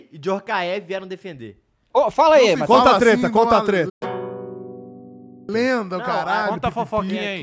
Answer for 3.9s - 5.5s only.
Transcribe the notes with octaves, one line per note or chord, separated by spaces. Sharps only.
G2 B2 F#3 B3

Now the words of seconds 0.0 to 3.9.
E Djorkaeff vieram defender. Ô, fala aí, mas... Conta a treta, assim, conta a treta.